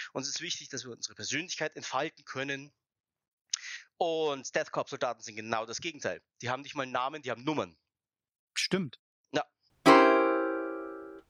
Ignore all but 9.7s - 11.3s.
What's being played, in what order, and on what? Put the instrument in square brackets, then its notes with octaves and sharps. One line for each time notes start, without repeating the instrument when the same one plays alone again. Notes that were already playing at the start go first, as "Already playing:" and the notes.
[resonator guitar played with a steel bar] C#4 E4 G4 A#4 C5